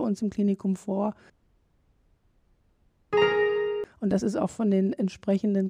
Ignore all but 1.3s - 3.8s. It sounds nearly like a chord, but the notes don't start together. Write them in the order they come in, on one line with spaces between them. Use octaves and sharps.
G#4 A#5 A#4